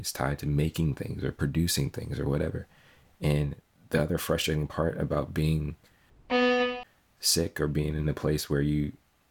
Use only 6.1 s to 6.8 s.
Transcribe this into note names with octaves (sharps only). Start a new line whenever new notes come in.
B3